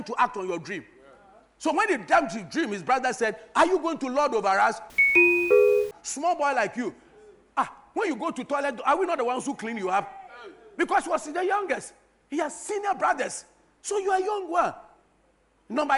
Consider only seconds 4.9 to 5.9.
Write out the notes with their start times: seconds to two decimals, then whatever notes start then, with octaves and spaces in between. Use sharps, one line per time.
4.98 C#7
5.15 F4 D#7
5.50 G#4 B4